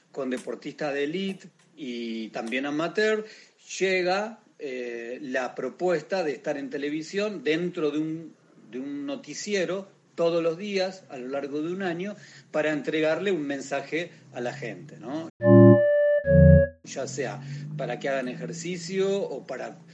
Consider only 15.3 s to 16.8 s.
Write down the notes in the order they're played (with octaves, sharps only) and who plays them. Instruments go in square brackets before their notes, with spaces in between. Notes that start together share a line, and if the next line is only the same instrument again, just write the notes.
[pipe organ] A#2 G3 C#4 F4 D5
E2 D3 F3 C#5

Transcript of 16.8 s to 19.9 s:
ya sea para que hagan ejercicio o para